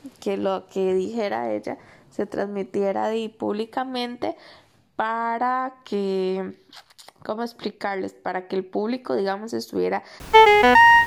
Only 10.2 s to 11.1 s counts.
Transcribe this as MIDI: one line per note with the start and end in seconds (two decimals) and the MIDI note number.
10.34 10.45 69
10.46 10.59 68
10.63 10.72 59
10.75 11.00 82